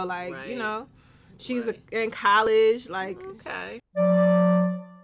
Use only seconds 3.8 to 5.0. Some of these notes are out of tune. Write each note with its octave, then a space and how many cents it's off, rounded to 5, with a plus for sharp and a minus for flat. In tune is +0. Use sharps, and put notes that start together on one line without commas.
F#3 -45 D5 +0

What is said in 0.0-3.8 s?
Like Right. you know, she's Right. in college. Like Okay.